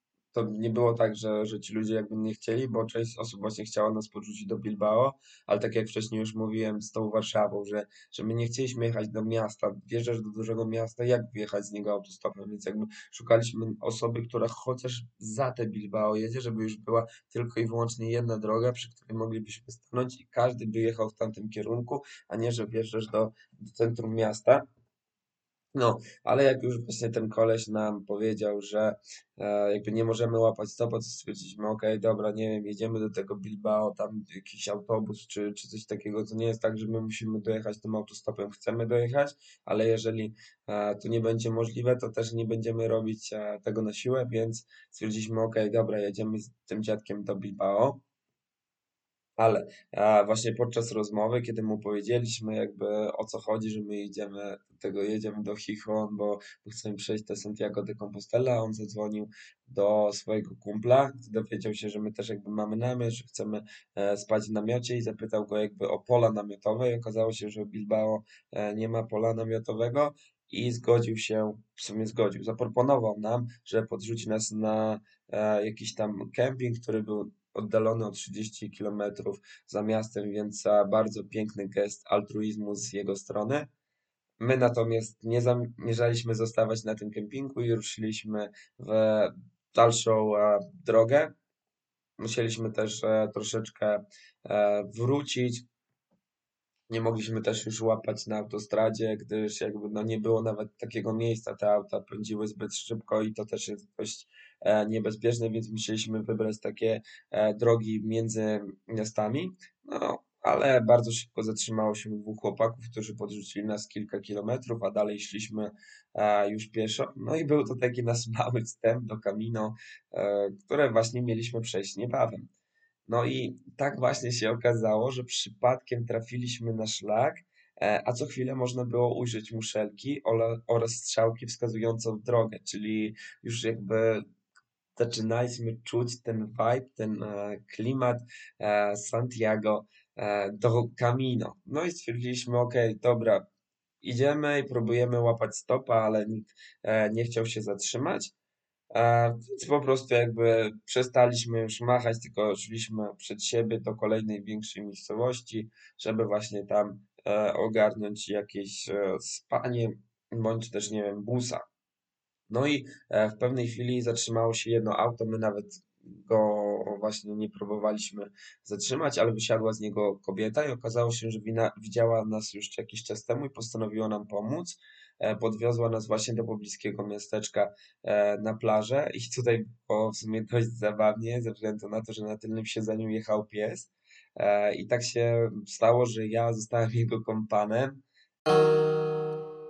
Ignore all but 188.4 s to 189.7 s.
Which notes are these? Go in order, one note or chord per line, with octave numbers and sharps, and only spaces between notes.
D#3 F#3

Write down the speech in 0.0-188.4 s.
to nie było tak, że, że ci ludzie jakby nie chcieli, bo część osób właśnie chciała nas podrzucić do Bilbao, ale tak jak wcześniej już mówiłem z tą Warszawą, że, że my nie chcieliśmy jechać do miasta, wjeżdżasz do dużego miasta, jak wjechać z niego autostopem, więc jakby szukaliśmy osoby, która chociaż za te Bilbao jedzie, żeby już była tylko i wyłącznie jedna droga, przy której moglibyśmy stanąć i każdy by jechał w tamtym kierunku, a nie, że wjeżdżasz do, do centrum miasta. No, ale jak już właśnie ten koleś nam powiedział, że e, jakby nie możemy łapać stopa, to stwierdziliśmy, okej, dobra, nie wiem, jedziemy do tego Bilbao, tam jakiś autobus czy, czy coś takiego, to nie jest tak, że my musimy dojechać tym autostopem, chcemy dojechać, ale jeżeli e, to nie będzie możliwe, to też nie będziemy robić e, tego na siłę, więc stwierdziliśmy, okej, dobra, jedziemy z tym dziadkiem do Bilbao. Ale właśnie podczas rozmowy, kiedy mu powiedzieliśmy jakby o co chodzi, że my jedziemy, tego jedziemy do Chichon, bo, chcemy przejść do Santiago de Compostela, on zadzwonił do swojego kumpla, dowiedział się, że my też jakby mamy namiot, że chcemy e, spać w namiocie i zapytał go jakby o pola namiotowe i okazało się, że Bilbao e, nie ma pola namiotowego i zgodził się, w sumie zgodził, zaproponował nam, że podrzuci nas na e, jakiś tam kemping, który był oddalony o 30 km za miastem, więc bardzo piękny gest altruizmu z jego strony. My natomiast nie zamierzaliśmy zostawać na tym kempingu i ruszyliśmy w dalszą e, drogę. Musieliśmy też e, troszeczkę e, wrócić. Nie mogliśmy też już łapać na autostradzie, gdyż jakby no nie było nawet takiego miejsca. Te auta pędziły zbyt szybko i to też jest dość E, niebezpieczne, więc musieliśmy wybrać takie e, drogi między miastami. No, ale bardzo szybko zatrzymało się dwóch chłopaków, którzy podrzucili nas kilka kilometrów, a dalej szliśmy e, już pieszo. No i był to taki nasz mały wstęp do Camino, które właśnie mieliśmy przejść niebawem. No i tak właśnie się okazało, że przypadkiem trafiliśmy na szlak, a co chwilę można było ujrzeć muszelki oraz strzałki wskazujące w drogę, czyli już jakby zaczynaliśmy czuć ten vibe, ten e, klimat e, Santiago e, do Camino. No i stwierdziliśmy, ok, dobra, idziemy i próbujemy łapać stopa, ale nikt nie chciał się zatrzymać. Więc po prostu jakby przestaliśmy już machać, tylko szliśmy przed siebie do kolejnej większej miejscowości, żeby właśnie tam ogarnąć jakieś spanie, bądź też, nie wiem, busa. No i e, w pewnej chwili zatrzymało się jedno auto, my nawet go właśnie nie próbowaliśmy zatrzymać, ale wysiadła z niego kobieta i okazało się, że widziała nas już jakiś czas temu i postanowiła nam pomóc. E, podwiozła nas właśnie do pobliskiego miasteczka e, na plażę i tutaj było w sumie dość zabawnie, ze względu na to, że na tylnym siedzeniu jechał pies. I tak się stało, że ja zostałem jego kompanem,